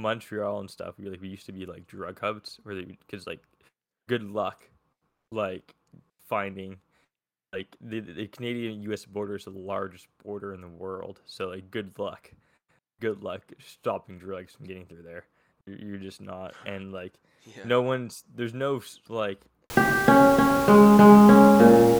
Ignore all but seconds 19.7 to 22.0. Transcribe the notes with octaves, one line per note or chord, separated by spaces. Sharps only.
G4
C#4
C#4
G#3
G#3
C#4
A#2